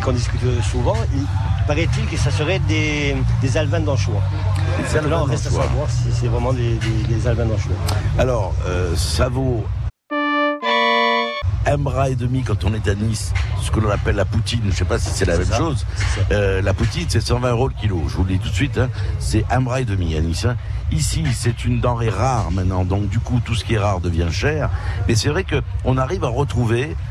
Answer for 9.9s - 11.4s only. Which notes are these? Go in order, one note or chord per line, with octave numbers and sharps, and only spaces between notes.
D4 D5
A#3 D5 B5 C#6